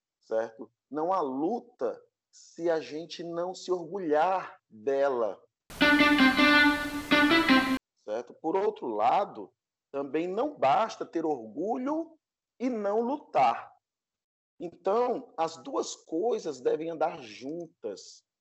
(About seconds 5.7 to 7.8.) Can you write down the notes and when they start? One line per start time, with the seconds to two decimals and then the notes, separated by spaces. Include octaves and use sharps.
5.82 D4
6.00 D4
6.20 C4
6.38 D4
7.12 D4
7.31 E4
7.50 C4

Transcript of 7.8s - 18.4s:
certo? Por outro lado, também não basta ter orgulho e não lutar. Então, as duas coisas devem andar juntas,